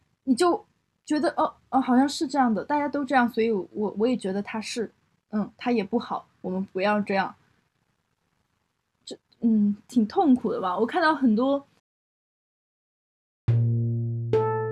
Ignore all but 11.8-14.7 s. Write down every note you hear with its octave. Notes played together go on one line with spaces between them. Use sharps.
A#2
A4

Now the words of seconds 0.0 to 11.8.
你就觉得哦哦好像是这样的，大家都这样，所以我我也觉得他是，嗯，他也不好，我们不要这样。这嗯挺痛苦的吧？我看到很多